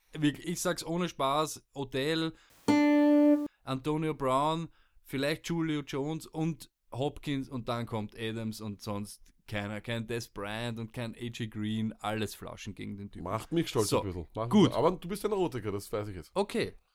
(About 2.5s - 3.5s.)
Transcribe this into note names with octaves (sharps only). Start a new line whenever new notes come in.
D4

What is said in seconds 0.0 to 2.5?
ich sag's ohne Spaß, Odell,